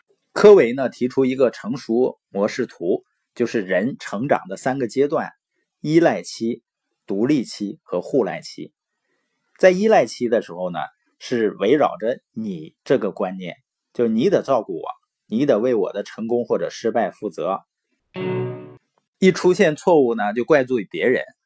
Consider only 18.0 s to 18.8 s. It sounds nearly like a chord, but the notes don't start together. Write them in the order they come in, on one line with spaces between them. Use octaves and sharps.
F#3 D3 B2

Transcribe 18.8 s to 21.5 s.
一出现错误呢，就怪罪别人，